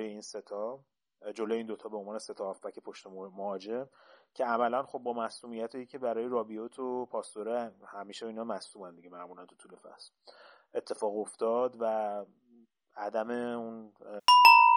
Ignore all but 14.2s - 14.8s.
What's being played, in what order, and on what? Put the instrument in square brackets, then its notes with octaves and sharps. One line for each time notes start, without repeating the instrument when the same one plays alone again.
[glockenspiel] B5
A#5